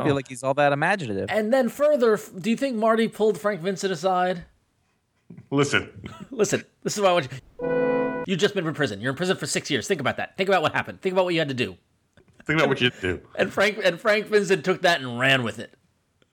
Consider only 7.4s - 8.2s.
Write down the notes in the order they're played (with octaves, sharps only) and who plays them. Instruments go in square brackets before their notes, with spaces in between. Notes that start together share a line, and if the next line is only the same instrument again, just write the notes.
[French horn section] D2 E3 C4 B4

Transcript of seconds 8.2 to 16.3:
You've just been in prison. You're in prison for six years. Think about that. Think about what happened. Think about what you had to do. think about what you do. And Frank and Frank Vincent took that and ran with it.